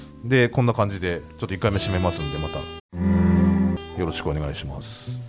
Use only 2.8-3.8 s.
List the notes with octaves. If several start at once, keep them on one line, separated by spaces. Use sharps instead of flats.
F2 G3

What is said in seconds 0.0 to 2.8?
うん、でこんな感じでちょっと一回目締めますんでまた